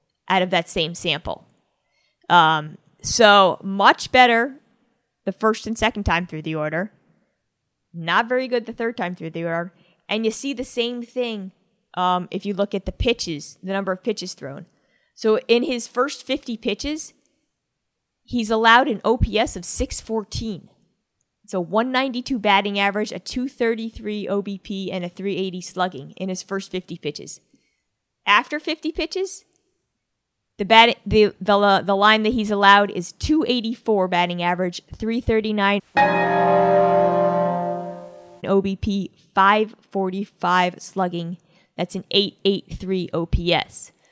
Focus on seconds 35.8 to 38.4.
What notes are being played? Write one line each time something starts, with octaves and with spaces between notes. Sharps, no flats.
C3 F3 G3 D#4 D5 G#5 A#6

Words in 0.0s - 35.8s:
out of that same sample um, so much better the first and second time through the order not very good the third time through the order. And you see the same thing um, if you look at the pitches, the number of pitches thrown. So in his first 50 pitches, he's allowed an OPS of 614. It's a 192 batting average, a 233 OBP, and a 380 slugging in his first 50 pitches. After 50 pitches, the bat the the uh, the line that he's allowed is 284 batting average, 339